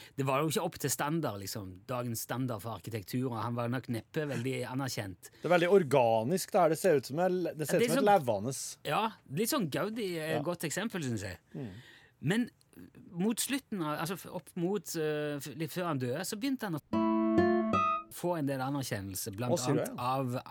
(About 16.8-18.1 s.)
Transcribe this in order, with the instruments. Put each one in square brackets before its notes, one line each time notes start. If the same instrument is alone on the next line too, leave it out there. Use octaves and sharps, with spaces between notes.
[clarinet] A3 [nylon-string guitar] E4
[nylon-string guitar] F4
[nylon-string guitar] E5 [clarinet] D#6